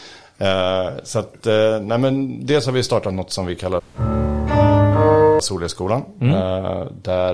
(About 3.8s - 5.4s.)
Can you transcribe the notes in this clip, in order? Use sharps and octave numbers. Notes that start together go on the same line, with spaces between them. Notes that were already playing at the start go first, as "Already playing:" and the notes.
D2 A2
G#2 D4
D#3